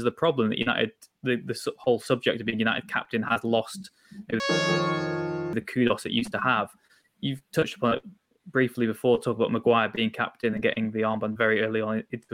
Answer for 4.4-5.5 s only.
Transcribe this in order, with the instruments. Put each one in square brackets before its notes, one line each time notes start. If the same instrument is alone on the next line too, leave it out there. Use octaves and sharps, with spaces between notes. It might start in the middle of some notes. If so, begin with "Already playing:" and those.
Already playing: [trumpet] C#5
[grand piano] D#3 F3
D#3 F3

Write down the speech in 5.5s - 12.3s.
the kudos it used to have. You've touched upon it briefly before talk about Maguire being captain and getting the armband very early on into